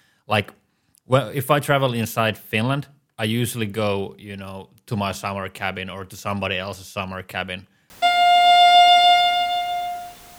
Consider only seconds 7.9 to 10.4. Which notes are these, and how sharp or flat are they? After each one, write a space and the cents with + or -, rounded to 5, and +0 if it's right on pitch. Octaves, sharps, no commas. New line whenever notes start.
F5 +20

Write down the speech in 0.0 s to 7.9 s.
like, well, if I travel inside Finland, I usually go, you know, to my summer cabin or to somebody else's summer cabin.